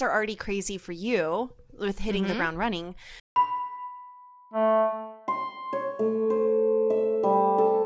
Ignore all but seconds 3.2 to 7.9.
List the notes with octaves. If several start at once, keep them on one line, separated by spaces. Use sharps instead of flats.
B5
A3
C6
C#5
A3
C5
E5
G3
A4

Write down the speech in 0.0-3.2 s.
are already crazy for you with hitting mm-hmm. the ground running,